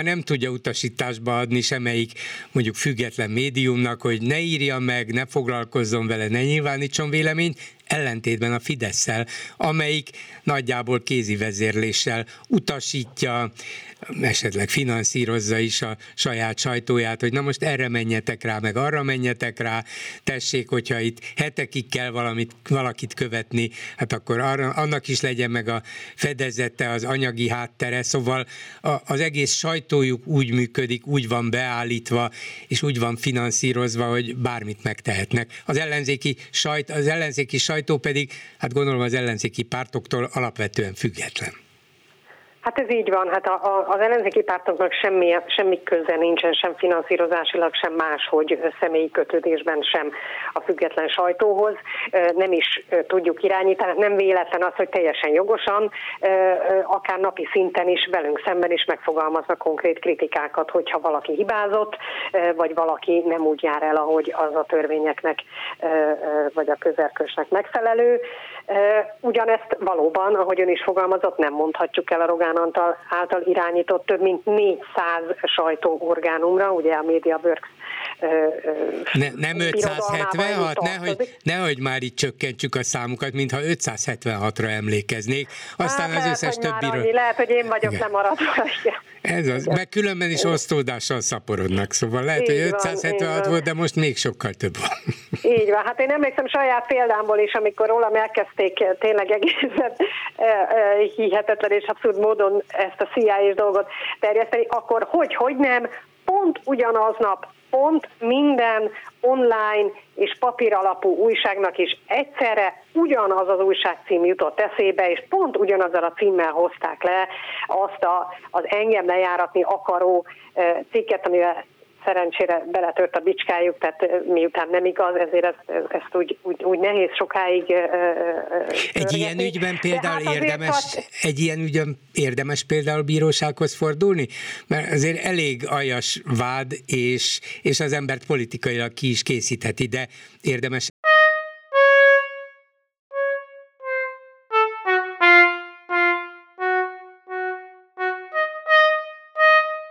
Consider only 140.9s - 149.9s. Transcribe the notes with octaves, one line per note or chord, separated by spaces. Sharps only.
D#5
C#5
C#5
C5
A4
F#4
F4
F4
F#4
F#4
F#4
D#5
D#5
D#5